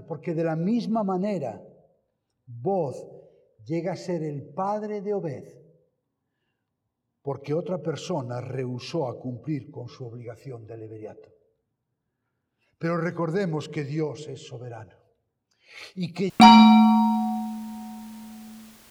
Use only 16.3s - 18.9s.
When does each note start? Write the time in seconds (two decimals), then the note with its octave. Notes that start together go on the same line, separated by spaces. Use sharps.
16.40 A3 F#5 A#5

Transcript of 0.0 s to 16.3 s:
porque de la misma manera, Boz llega a ser el padre de Obed porque otra persona rehusó a cumplir con su obligación de leveriato. Pero recordemos que Dios es soberano y que